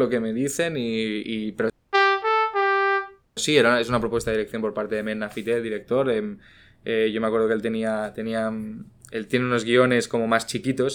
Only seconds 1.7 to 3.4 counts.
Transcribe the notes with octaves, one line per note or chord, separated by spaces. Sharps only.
G4
A4
G4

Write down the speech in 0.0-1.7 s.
lo que me dicen, y, y- pero